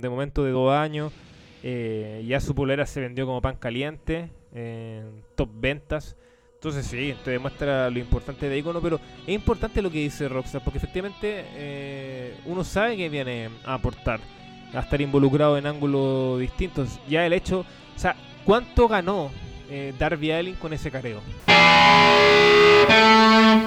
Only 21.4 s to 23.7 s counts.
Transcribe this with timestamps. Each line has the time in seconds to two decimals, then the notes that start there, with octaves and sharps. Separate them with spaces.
21.49 G#4 D5
22.89 A3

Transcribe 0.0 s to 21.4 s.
de momento de dos años. Eh, ya su polera se vendió como pan caliente, en top ventas. Entonces sí, te demuestra lo importante de Icono, pero es importante lo que dice Rockstar, porque efectivamente eh, uno sabe que viene a aportar, a estar involucrado en ángulos distintos. Ya el hecho, o sea, ¿Cuánto ganó eh, Darby Allin con ese careo?